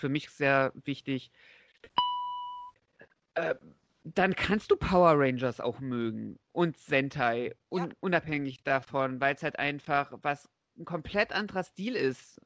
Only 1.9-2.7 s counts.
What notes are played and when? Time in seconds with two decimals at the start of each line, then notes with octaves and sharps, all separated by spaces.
1.98 B5